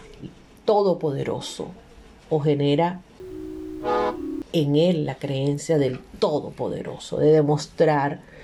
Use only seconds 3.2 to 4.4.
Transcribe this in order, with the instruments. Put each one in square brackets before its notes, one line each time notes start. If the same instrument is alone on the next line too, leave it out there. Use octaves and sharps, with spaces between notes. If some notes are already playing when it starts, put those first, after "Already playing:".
Already playing: [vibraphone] F#4
D#4
D#4
[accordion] B2 G#3 B3 [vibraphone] F4
[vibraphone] C#4
D#4